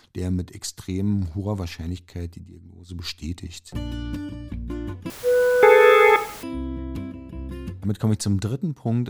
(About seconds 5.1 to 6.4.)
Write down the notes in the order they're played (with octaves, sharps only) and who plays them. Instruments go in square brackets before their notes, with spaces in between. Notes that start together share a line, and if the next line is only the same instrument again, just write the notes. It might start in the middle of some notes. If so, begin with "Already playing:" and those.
[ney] B4
[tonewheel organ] G#4 A4